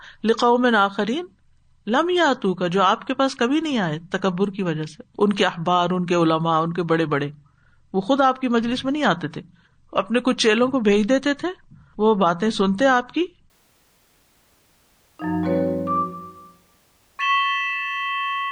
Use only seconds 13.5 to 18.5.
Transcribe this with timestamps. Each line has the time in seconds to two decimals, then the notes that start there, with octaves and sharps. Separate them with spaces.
15.19 F#2 F3 D#4
15.43 G3 C4 F#4 B4 C#5
15.87 D6
17.19 C#6 A6 B6 E7 F7 G7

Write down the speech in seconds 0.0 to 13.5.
لکھاؤ میں لم یا تو کا جو آپ کے پاس کبھی نہیں آئے تکبر کی وجہ سے۔ ان کے اخبار ان کے علماء، ان کے بڑے بڑے، وہ خود آپ کی مجلس میں نہیں آتے تھے۔ اپنے کچھ چیلوں کو بھیج دیتے تھے، وہ باتیں سنتے آپ کی،